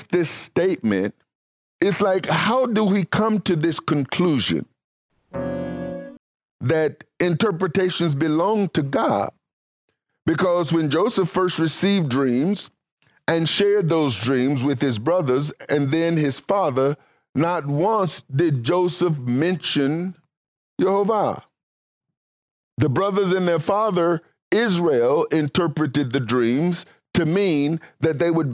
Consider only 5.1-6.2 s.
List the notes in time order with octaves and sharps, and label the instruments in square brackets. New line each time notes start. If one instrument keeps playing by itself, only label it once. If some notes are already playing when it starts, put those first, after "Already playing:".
[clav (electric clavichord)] E2 C3 F#3 [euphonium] F3 [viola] B3 D4 [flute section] C#5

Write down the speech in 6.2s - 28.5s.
that interpretations belong to God? Because when Joseph first received dreams and shared those dreams with his brothers and then his father, not once did Joseph mention Jehovah. The brothers and their father, Israel, interpreted the dreams to mean that they would